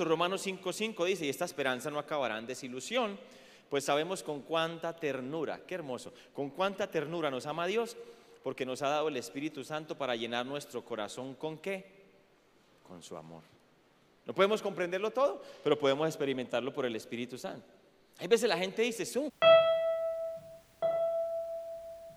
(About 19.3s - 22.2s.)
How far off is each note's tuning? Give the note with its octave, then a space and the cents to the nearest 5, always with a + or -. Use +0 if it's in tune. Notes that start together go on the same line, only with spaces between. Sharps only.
E5 -5
E5 +15